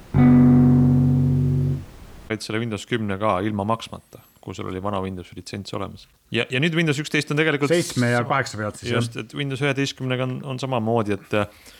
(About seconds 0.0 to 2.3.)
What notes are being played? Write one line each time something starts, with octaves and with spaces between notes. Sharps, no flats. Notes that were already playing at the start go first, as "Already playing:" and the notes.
F#1 B3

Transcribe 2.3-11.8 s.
said selle Windows kümne ka ilma maksmata kui sul oli vana Windowsi litsents olemas. ja, ja nüüd Windows üksteist on tegelikult. seitsme ja kaheksa pealt siis. just, et Windows üheteistkümnega on, on samamoodi, et,